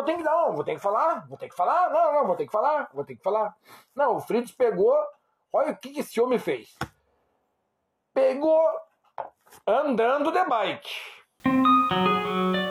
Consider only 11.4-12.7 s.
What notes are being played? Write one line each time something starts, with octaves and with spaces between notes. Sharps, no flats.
C4
D#6
F#3
G#4
F#3
D5